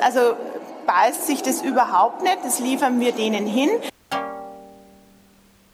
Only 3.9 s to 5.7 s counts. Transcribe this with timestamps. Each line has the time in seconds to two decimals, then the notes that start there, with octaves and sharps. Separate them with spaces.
4.12 G3 A#3 C#4 F5 G5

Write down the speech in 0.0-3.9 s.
Also beißt sich das überhaupt nicht. Das liefern wir denen hin.